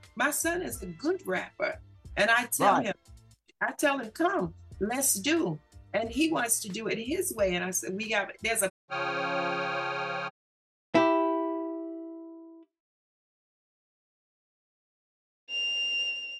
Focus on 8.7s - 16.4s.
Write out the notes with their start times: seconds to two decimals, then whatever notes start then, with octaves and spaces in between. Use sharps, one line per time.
8.91 C#3 F3 C#5 G5 D#6 F6
10.95 E4 G4
15.50 F7